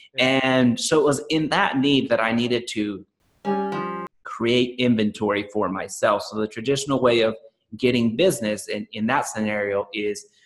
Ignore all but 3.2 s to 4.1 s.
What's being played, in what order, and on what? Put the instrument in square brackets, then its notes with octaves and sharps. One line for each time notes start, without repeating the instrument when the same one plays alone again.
[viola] G3 [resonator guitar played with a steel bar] C#4
[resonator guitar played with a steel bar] F3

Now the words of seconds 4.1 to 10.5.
create inventory for myself so the traditional way of getting business in, in that scenario is